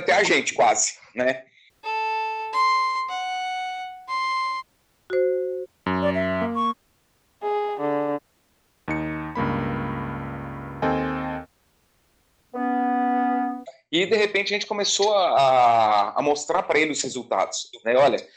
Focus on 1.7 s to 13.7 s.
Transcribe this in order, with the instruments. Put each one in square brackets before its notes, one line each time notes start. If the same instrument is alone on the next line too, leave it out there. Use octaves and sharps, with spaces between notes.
[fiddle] A4
C6
F#5
C6
[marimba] F#4 C5
[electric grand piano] F#2
[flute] D5
E5
[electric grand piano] A#3
[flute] C#6
[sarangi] G#4
D3
[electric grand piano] D#2 D#4 C#7
C#2 G2 A#3 B5
D#2 C4 A4 D#5 G5 G#5
[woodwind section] B3 C#4